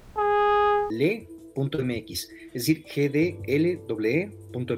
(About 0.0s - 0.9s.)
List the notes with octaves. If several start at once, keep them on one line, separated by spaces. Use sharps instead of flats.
G#4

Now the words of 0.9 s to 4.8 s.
es decir, gdle.mx.